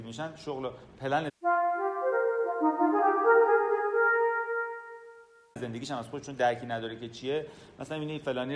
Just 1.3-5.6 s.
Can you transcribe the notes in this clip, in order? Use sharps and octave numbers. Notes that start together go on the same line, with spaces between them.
F4
G4
C5
A#4
A#4
F4
D#4
F4
G#4
G4
A#4
A#4
G#4
G#4
A#4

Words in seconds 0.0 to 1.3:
میشن شغل و پلن